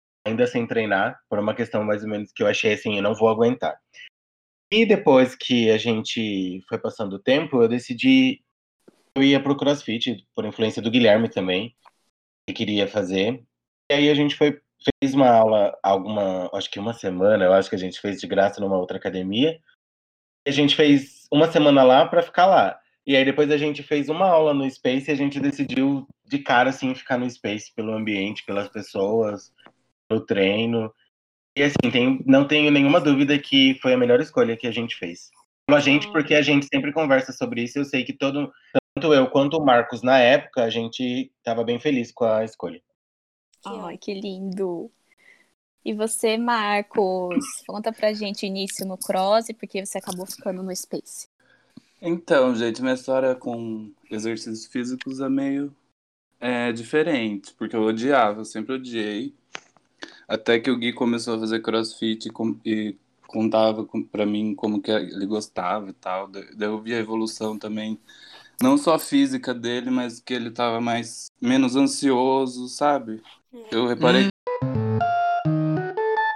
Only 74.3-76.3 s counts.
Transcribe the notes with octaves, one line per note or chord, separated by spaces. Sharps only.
B4
C3
A2
F5
D#3
F#4
A4
A5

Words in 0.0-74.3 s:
ainda sem treinar, por uma questão mais ou menos que eu achei assim, eu não vou aguentar. E depois que a gente foi passando o tempo, eu decidi eu ia pro CrossFit, por influência do Guilherme também, que queria fazer. E aí a gente foi fez uma aula alguma, acho que uma semana, eu acho que a gente fez de graça numa outra academia. E a gente fez uma semana lá pra ficar lá. E aí depois a gente fez uma aula no Space e a gente decidiu de cara assim ficar no Space pelo ambiente, pelas pessoas, no treino. E assim, tenho- não tenho nenhuma dúvida que foi a melhor escolha que a gente fez. A gente, porque a gente sempre conversa sobre isso, eu sei que todo, tanto eu quanto o Marcos na época, a gente estava bem feliz com a escolha. Ai, que lindo. E você, Marcos, conta pra gente início no cross e por que você acabou ficando no Space. Então, gente, minha história com exercícios físicos é meio é, diferente, porque eu odiava, eu sempre odiei. Até que o Gui começou a fazer crossfit e, com- e contava com, pra mim como que ele gostava e tal. Da- Daí eu vi a evolução também, não só física dele, mas que ele tava mais, menos ansioso, sabe? Eu reparei Hum.